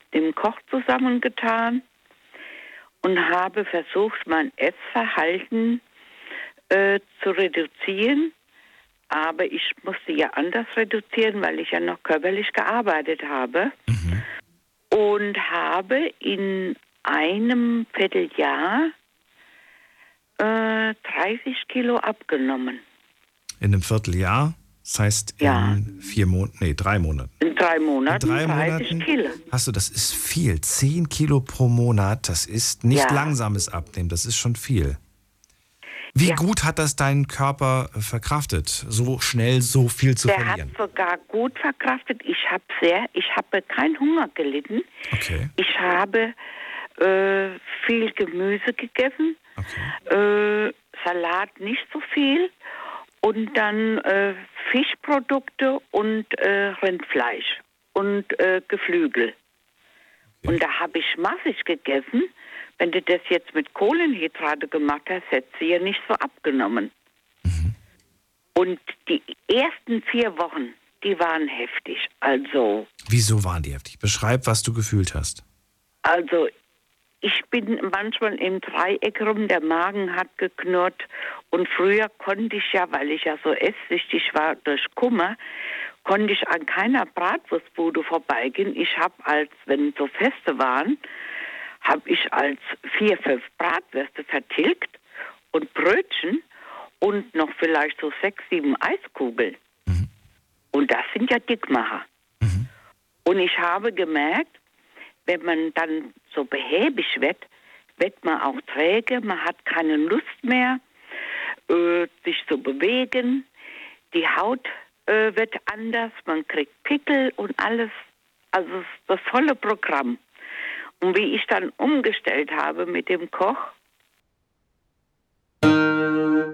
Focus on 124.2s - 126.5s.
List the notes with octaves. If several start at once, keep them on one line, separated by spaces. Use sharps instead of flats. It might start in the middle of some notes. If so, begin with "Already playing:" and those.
D#3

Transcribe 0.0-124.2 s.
dem Koch zusammengetan und habe versucht, mein Essverhalten äh, zu reduzieren. Aber ich musste ja anders reduzieren, weil ich ja noch körperlich gearbeitet habe. Und habe in einem Vierteljahr äh, 30 Kilo abgenommen. In einem Vierteljahr, das heißt in Ja. vier Monaten, nee, drei Monaten. In drei Monaten In drei 30 Monaten? Kilo. Hast du, das ist viel. Zehn Kilo pro Monat, das ist nicht Ja. langsames Abnehmen, das ist schon viel. Wie gut hat das dein Körper äh, verkraftet, so schnell so viel zu Der verlieren? hat sogar gut verkraftet. Ich habe sehr, ich habe keinen Hunger gelitten. Okay. Ich habe äh, viel Gemüse gegessen, äh, Salat nicht so viel und dann äh, Fischprodukte und äh, Rindfleisch und äh, Geflügel. Und da habe ich massig gegessen. Wenn du das jetzt mit Kohlenhydrate gemacht hast, hättest du ja nicht so abgenommen. Und die ersten vier Wochen, die waren heftig. Also, Wieso waren die heftig? Beschreib, was du gefühlt hast. also ich bin manchmal im Dreieck rum, der Magen hat geknurrt und früher konnte ich ja, weil ich ja so esssüchtig war durch Kummer, konnte ich an keiner Bratwurstbude vorbeigehen. Ich habe als, wenn so Feste waren, habe ich als vier, fünf Bratwürste vertilgt und Brötchen und noch vielleicht so sechs, sieben Eiskugeln. Und das sind ja Dickmacher. Und ich habe gemerkt, wenn man dann so behäbig wird, wird man auch träge, man hat keine Lust mehr, äh, sich zu bewegen, die Haut äh, wird anders, man kriegt Pickel und alles. Also das volle Programm. Und wie ich dann umgestellt habe mit dem Koch,